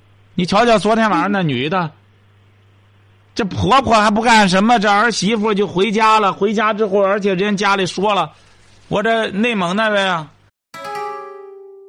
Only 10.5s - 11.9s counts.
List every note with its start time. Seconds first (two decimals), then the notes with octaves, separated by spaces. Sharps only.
10.74 E4
10.84 G#4
10.95 G4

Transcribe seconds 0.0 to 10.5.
你瞧瞧昨天晚上那女的，这婆婆还不干什么，这儿媳妇就回家了。回家之后，而且人家里说了，我这内蒙那位啊，